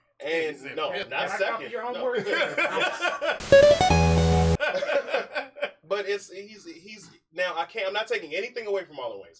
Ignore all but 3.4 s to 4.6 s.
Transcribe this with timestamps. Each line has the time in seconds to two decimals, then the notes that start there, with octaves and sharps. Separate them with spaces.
3.52 C#5
3.63 D5
3.71 E5
3.81 F#5
3.90 E2 G#5
4.18 F#5
4.32 G#3